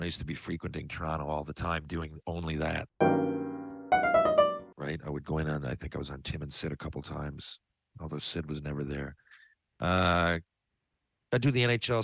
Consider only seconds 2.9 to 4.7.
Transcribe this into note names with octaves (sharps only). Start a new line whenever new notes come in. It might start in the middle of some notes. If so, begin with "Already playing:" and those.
G2 D#3 F#3 A#3 C#4 G5
F#5
F5
E5
D#5
D5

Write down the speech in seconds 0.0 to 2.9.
I used to be frequenting Toronto all the time, doing only that,